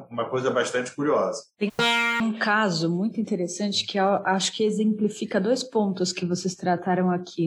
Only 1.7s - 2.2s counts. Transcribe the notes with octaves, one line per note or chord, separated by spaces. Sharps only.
A#3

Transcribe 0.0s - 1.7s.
uma coisa bastante curiosa. Tem